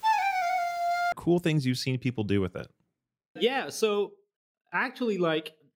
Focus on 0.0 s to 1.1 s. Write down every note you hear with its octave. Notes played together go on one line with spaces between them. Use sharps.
A5
G#5
F#5
G5
F#5
F5
F#5
F5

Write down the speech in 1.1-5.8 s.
cool things you've seen people do with it? Yeah. So actually, like